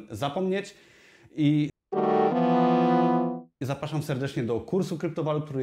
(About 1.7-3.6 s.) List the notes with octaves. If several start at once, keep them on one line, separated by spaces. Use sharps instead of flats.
D#3 G3 A3 F#4 G4 A4
E3 F3 B3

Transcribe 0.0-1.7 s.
zapomnieć. I